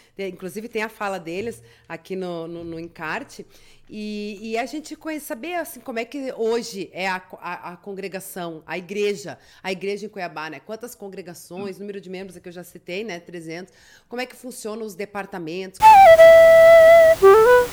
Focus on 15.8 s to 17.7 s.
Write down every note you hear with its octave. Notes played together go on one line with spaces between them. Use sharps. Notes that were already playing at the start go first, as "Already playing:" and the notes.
A5
G5
E5
E5
G4
A4
B4